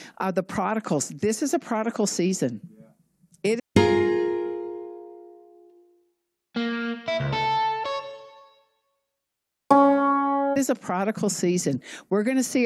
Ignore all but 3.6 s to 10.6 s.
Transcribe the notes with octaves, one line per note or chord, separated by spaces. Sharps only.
F4 G#4 A#4
A#3
E4
C#2
A4
C#5
C#4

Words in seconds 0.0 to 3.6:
uh, the prodigals, this is a prodigal season. It